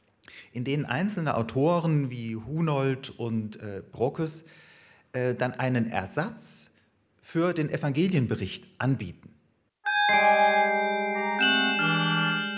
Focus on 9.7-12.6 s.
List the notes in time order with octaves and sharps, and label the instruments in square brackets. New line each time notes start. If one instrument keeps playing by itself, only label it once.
[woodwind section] G#5 [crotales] G6
[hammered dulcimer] G3 G#3 [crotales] C7 D7
[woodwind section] G4 A#5
[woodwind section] A3 C4 F#5 [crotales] G6 E7 F#7
[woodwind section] E3 D4 [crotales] F6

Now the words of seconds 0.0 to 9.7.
in denen einzelne Autoren wie Hunold und äh, Brockes äh, dann einen Ersatz für den Evangelienbericht anbieten.